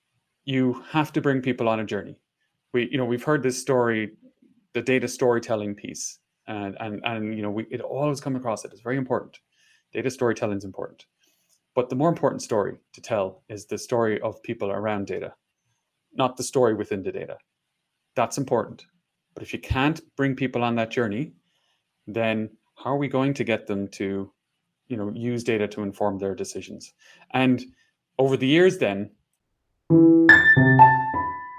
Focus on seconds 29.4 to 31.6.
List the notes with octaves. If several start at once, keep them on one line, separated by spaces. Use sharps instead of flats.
E3
A6
C3
A5
B5